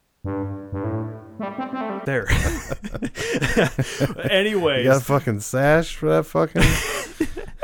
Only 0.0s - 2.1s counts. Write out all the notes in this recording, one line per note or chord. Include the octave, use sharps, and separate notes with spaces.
G2
G2
A2
A3
G3
C4
C4
A3
G3